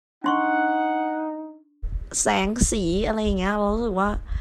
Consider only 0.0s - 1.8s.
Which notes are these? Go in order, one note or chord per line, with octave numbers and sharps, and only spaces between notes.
D4 D#4 F#5 C6 C#6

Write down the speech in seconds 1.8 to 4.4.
แสงสีอะไรอย่างเงี้ยเรารู้สึกว่า